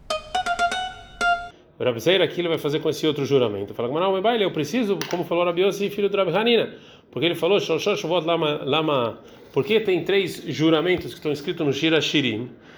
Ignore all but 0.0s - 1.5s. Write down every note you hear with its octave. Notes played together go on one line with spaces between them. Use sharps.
D#5
F#5
F5
F5
F#5
F5